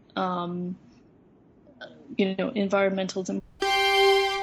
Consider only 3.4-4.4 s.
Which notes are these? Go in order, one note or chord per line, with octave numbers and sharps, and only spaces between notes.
G4 G5 C6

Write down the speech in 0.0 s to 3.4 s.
um, you know, environmentalism.